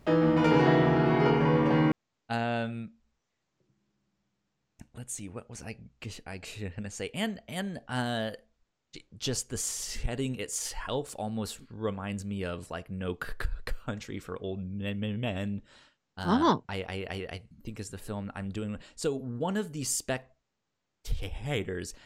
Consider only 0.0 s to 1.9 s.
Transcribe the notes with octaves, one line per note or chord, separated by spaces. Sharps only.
E3 D#4
D#2
D#2 B4
A#4
C#3 G#4
F#4
E3 E4
D#2 E4
D#2
C#3 F#4
G#4
D#2 A#4
D#3 B4 C#5
D#2
D#3 C#5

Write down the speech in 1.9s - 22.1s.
um let's see what was I gonna say and and uh just the setting itself almost reminds me of like no C- country for old men, men. Uh, Oh. I, I I- I think is the film i'm doing so one of the spectators